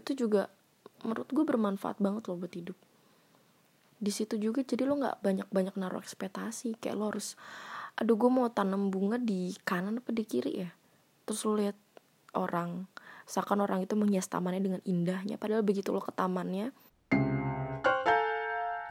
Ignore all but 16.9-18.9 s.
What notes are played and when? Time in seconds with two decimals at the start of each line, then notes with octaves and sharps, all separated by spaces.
17.12 C#2 C3 C7
17.84 C5 G5 C#6 F6 F#6
18.06 A4 F5 G#5 A#5 G6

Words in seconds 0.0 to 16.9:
tuh juga menurut gue bermanfaat banget lo buat hidup. Di situ juga jadi lo nggak banyak banyak naruh ekspektasi kayak lo harus aduh gue mau tanam bunga di kanan apa di kiri ya? Terus lo lihat orang seakan orang itu menghias tamannya dengan indahnya padahal begitu lo ke tamannya